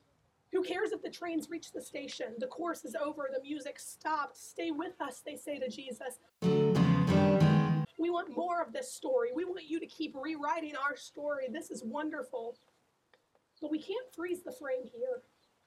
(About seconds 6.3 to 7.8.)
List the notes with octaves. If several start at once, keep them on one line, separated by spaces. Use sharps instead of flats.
D3 F#3 A3
E2 C#3 F3 G#3 B3
F#2 D#3 G3 B3 D4
D#3 G#3 B3